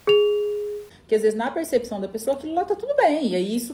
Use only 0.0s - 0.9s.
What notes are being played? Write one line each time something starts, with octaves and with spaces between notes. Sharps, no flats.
G#4 F7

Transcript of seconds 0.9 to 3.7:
Porque às vezes na percepção da pessoa aquilo lá tá tudo bem, e aí isso